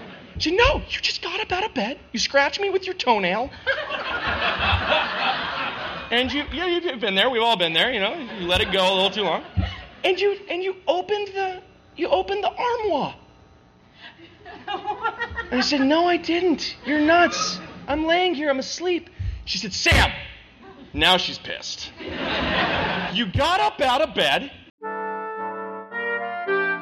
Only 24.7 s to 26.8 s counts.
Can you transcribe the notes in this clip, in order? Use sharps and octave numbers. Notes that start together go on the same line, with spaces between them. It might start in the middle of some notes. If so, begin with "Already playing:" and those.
E3 G3 D4 A4
A2 G3 D4
A#2 G3 A#3 A#4
F4
C3 F3 A#3 D4 G4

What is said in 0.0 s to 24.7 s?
She said, no, you just got up out of bed. You scratched me with your toenail. and you, yeah, you've been there. We've all been there, you know. You let it go a little too long. And you, and you opened the, you opened the armoire. And I said, no, I didn't. You're nuts. I'm laying here. I'm asleep. She said, Sam. Now she's pissed. You got up out of bed